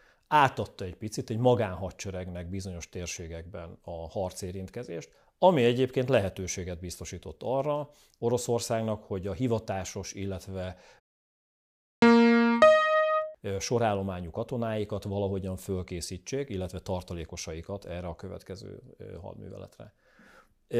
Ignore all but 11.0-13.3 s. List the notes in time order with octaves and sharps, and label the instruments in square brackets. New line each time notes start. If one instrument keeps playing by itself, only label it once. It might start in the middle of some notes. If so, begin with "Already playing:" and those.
[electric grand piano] A#3
D#5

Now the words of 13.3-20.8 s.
sorállományú katonáikat valahogyan fölkészítsék, illetve tartalékosaikat erre a következő hadműveletre.